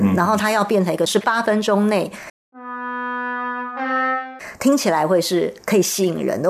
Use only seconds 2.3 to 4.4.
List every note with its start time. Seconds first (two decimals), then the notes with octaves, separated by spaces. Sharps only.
2.55 B3
3.76 C4